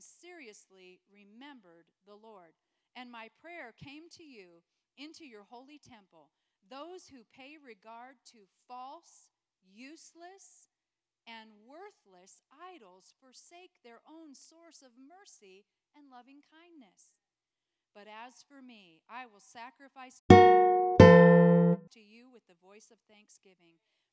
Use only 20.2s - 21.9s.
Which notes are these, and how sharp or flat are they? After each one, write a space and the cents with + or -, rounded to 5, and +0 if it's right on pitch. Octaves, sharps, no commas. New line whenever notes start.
F#4 -20 A#4 +0
F3 -25 A4 +30 C5 -40